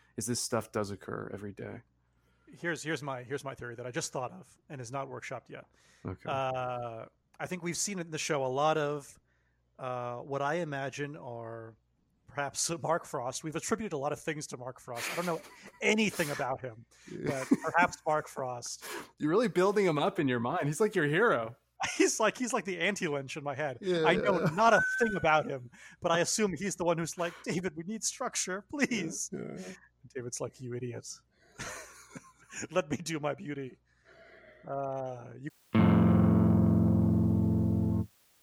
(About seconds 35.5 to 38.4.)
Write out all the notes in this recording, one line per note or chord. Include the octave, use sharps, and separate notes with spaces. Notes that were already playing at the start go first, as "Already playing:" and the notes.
F2 A2